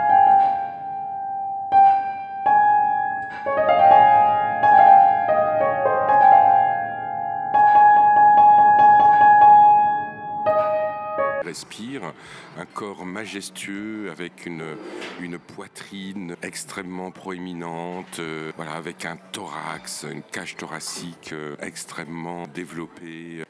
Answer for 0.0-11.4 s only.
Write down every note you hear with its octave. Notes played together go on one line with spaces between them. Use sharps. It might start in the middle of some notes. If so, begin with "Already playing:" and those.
Already playing: F5 G#5
G5
G5
G5
G#5
C#5
D#5
F5
G5
G#5
G#5
G5
F5
G5
D#5
F5
C#5
C5
G#5
G5
F5
G5
G#5
G#5
G#5
G#5
G#5
G#5
G#5
G#5
G#5
G#5
D#5
C#5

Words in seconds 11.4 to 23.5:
respire, un corps majestueux avec une, une poitrine extrêmement proéminente, euh, voilà, avec un thorax, une cage thoracique euh, extrêmement développée.